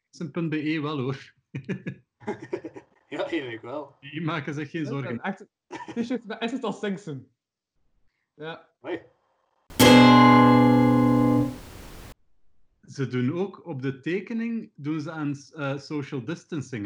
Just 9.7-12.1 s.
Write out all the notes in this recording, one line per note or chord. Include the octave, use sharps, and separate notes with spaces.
B2 D4 G#4 C5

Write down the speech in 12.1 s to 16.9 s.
Ze doen ook op de tekening doen ze aan eh, social distancing.